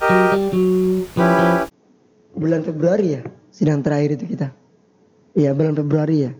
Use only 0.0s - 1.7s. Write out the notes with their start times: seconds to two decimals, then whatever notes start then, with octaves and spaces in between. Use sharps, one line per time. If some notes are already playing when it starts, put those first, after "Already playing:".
Already playing: G4 A#4 D#5
0.10 F#3
0.32 G3
0.53 F#3
1.17 F3 C#4 E4 G4 B4
1.39 F3